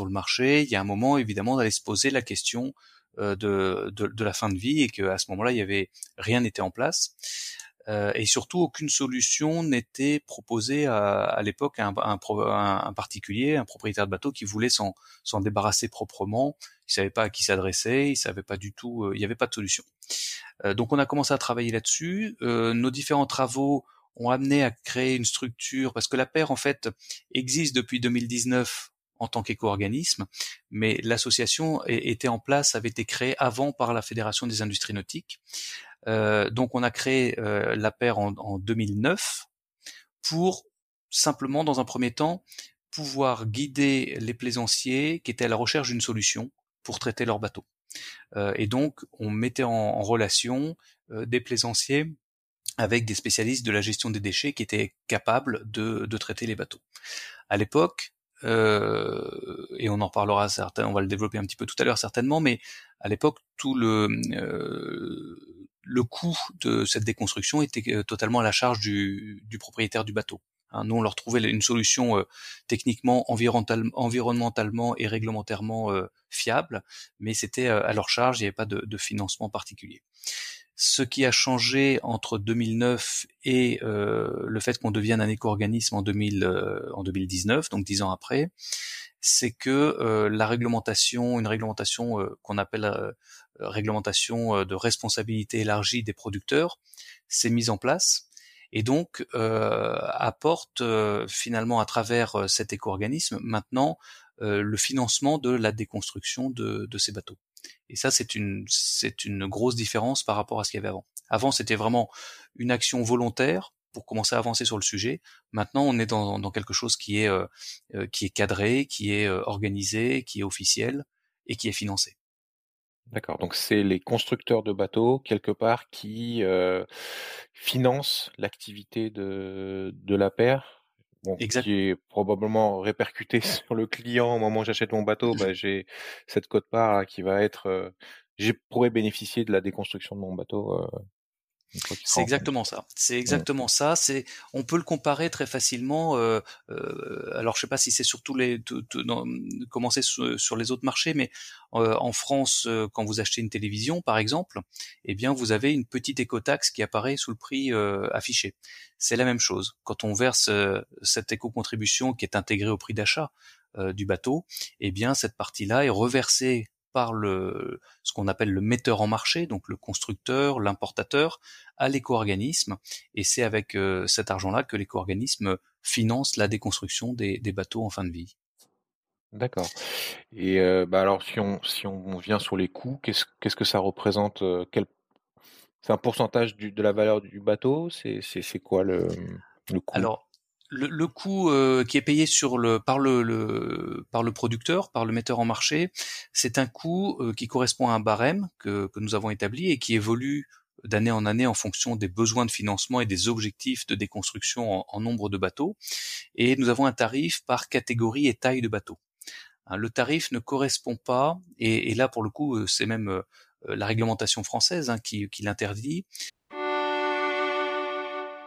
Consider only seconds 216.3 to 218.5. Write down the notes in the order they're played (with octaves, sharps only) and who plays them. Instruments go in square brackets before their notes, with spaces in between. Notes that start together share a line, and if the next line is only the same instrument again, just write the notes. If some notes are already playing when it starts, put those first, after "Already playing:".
[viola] D4 F#4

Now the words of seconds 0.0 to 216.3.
le marché, il y a un moment, évidemment, d'aller se poser la question euh, de, de, de, la fin de vie et qu'à ce moment-là, il y avait rien n'était en place. Euh, et surtout, aucune solution n'était proposée à, à l'époque à un, un, un, particulier, un propriétaire de bateau qui voulait s'en débarrasser proprement. Il savait pas à qui s'adresser, il savait pas du tout, euh, il n'y avait pas de solution. Euh, donc, on a commencé à travailler là-dessus. nos différents travaux ont amené à créer une structure, parce que la paire en fait existe depuis 2019 en tant qu'éco-organisme, mais l'association était en place, avait été créée avant par la Fédération des industries nautiques. Euh, donc on a créé euh, la paire en, en 2009 pour simplement, dans un premier temps, pouvoir guider les plaisanciers qui étaient à la recherche d'une solution pour traiter leurs bateaux. Euh, et donc, on mettait en, en relation euh, des plaisanciers avec des spécialistes de la gestion des déchets qui étaient capables de, de traiter les bateaux. À l'époque, euh, et on en parlera certains, on va le développer un petit peu tout à l'heure certainement, mais à l'époque tout le euh, le coût de cette déconstruction était euh, totalement à la charge du, du propriétaire du bateau. Hein, nous, on leur trouvait une solution euh, techniquement, environnementalement et réglementairement euh, fiable, mais c'était à leur charge, il n'y avait pas de, de financement particulier. Ce qui a changé entre 2009 et euh, le fait qu'on devienne un éco-organisme en, 2000, euh, en 2019, donc dix ans après, c'est que euh, la réglementation, une réglementation qu'on appelle réglementation de responsabilité élargie des producteurs, s'est mise en place et donc apporte finalement à travers cet éco-organisme maintenant le financement de la déconstruction de ces bateaux. Et ça, c'est une, c'est une grosse différence par rapport à ce qu'il y avait avant. Avant, c'était vraiment une action volontaire pour commencer à avancer sur le sujet. Maintenant, on est dans, dans quelque chose qui est, euh, euh, qui est cadré, qui est euh, organisé, qui est officiel et qui est financé. D'accord. Donc c'est les constructeurs de bateaux quelque part qui financent l'activité de de la paire bon, qui est probablement répercuté sur le client au moment où j'achète mon bateau, bah, j'ai cette cote-part qui va être, euh, j'ai pourrais bénéficier de la déconstruction de mon bateau euh, c'est exactement ça. C'est exactement ça. C'est, on peut le comparer très facilement. Euh, euh, alors, je sais pas si c'est surtout les, commencer sur, les autres marchés, mais euh, en France, euh, quand vous achetez une télévision, par exemple, eh bien, vous avez une petite écotaxe qui apparaît sous le prix euh, affiché. C'est la même chose. Quand on verse cette éco-contribution qui est intégrée au prix d'achat du bateau, eh bien, cette partie-là est reversée par le ce qu'on appelle le metteur en marché, donc le constructeur, l'importateur, à l'éco-organisme. Et c'est avec euh, cet argent-là que l'éco-organisme finance la déconstruction des, des, bateaux en fin de vie. D'accord. Et euh, bah alors si on si on vient sur les coûts, qu'est-ce qu'est-ce que ça représente euh, quel c'est un pourcentage du, de la valeur du bateau? C'est c'est quoi le, le coût? Alors le, le coût euh, qui est payé sur le par le, le, par le producteur, par le metteur en marché, c'est un coût euh, qui correspond à un barème que, que nous avons établi et qui évolue d'année en année en fonction des besoins de financement et des objectifs de déconstruction en, nombre de bateaux. Et nous avons un tarif par catégorie et taille de bateau. Hein, le tarif ne correspond pas, et, et là pour le coup euh, c'est même la réglementation française hein, qui, qui l'interdit,